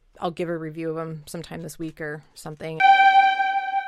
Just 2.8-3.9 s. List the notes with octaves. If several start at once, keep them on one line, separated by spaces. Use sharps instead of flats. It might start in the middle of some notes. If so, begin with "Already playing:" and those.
Already playing: G5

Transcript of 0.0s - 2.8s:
I'll give a review of them sometime this week or something.